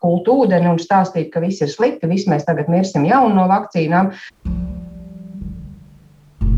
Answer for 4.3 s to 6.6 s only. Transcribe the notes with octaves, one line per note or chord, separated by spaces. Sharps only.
F3 G3
D3
F1 A#1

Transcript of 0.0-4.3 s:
kult ūdeni un stāstīt, ka viss ir slikti, viss mēs tagad mirsim jaunu no vakcīnām,